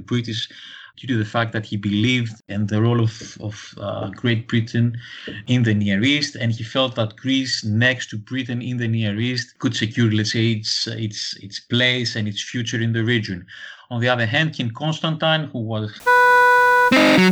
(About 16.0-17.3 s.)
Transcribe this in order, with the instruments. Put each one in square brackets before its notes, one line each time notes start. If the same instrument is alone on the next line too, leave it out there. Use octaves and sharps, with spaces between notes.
[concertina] B4
[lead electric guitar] C4 D#4
F#3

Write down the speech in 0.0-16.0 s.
British due to the fact that he believed in the role of, of uh, Great Britain in the Near East, and he felt that Greece, next to Britain in the Near East, could secure, let's say, its its its place and its future in the region. On the other hand, King Constantine, who was